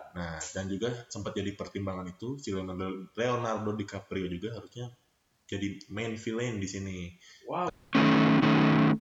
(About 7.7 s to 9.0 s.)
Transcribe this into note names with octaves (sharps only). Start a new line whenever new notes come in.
D#3 A3 C#4
D#3 A3 C#4